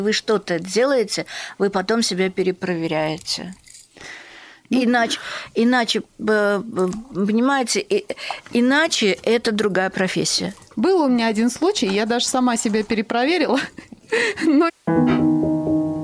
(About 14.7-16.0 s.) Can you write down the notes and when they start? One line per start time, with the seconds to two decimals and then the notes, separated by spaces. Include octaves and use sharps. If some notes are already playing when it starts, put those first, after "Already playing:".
14.87 E3
14.95 D#3 B3
15.19 D#4
15.43 D#4
15.67 D#4